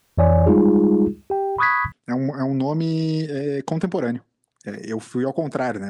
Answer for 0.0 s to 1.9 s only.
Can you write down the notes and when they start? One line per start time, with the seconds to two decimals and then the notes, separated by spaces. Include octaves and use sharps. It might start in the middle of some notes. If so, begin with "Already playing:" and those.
0.18 F2 E3 C#5 D5 G#5
0.46 G3 G#3 D#4 F4 G#4
1.30 G4 G5
1.58 B5 C#6 D#6 F#6 G#6 B6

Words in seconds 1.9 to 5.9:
é um, é um nome é, contemporâneo. É, eu fui ao contrário, né?